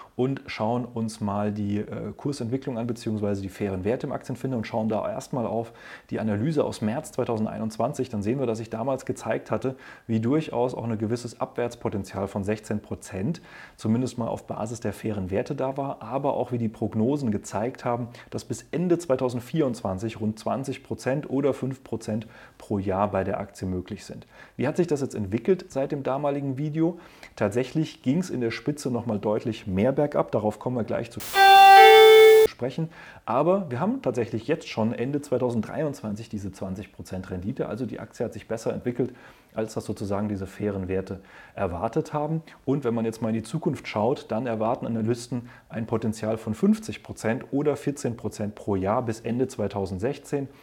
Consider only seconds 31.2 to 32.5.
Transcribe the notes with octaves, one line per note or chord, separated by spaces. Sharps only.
G4
A4